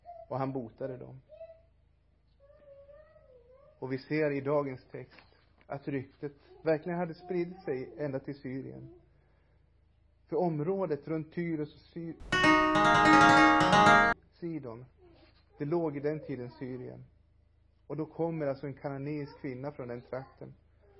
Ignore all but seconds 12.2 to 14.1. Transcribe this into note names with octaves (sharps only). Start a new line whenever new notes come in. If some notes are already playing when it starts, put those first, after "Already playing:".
F#4
D#4
G#3
A#3
G#3
D#4
C#4
A#3
C#4
D#4
F#3
G#3
A#3